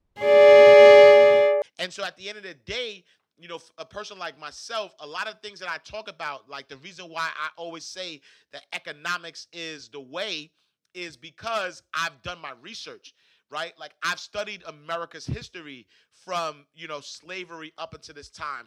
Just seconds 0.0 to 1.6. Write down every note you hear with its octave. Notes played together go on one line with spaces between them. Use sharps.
G#4 D5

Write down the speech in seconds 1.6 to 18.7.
And so at the end of the day, you know, a person like myself, a lot of things that I talk about, like the reason why I always say that economics is the way is because I've done my research, right? Like I've studied America's history from, you know, slavery up until this time.